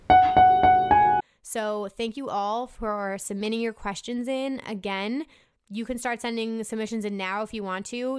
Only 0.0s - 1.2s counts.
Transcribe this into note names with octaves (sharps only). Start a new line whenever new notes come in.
F#5
F#5
F#5
G#5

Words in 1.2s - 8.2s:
So, thank you all for submitting your questions in. Again, you can start sending submissions in now if you want to.